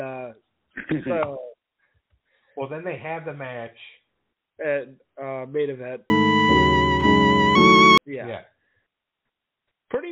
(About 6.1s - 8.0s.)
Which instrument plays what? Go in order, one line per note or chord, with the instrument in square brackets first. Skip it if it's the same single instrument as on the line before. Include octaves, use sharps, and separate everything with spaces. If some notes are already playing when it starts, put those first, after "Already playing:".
Already playing: [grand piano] G#2 D#3 A3 [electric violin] B5
[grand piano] D#2 C#3 F#3
[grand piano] F#2 C#3 G#3 D#4 G#4 [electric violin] B5
[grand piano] D#3 F#3 A3 E4 [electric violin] C#6